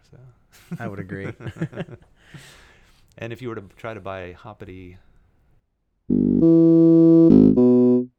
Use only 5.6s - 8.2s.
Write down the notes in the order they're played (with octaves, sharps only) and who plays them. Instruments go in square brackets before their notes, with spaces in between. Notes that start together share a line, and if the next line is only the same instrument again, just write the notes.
[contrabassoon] G1
E3
G#1
B2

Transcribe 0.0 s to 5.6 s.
So I would agree. and if you were to try to buy a hoppity